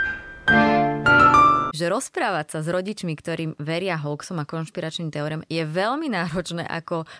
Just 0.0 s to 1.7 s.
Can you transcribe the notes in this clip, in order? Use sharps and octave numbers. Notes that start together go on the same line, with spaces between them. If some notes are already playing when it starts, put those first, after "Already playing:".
Already playing: G6
D3 A3 D4 F4 G6
B2 B3 D4 F6
E6
D6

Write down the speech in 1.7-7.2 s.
že rozprávať sa s rodičmi, ktorým veria hoaxom a konšpiračným teóriám, je veľmi náročné ako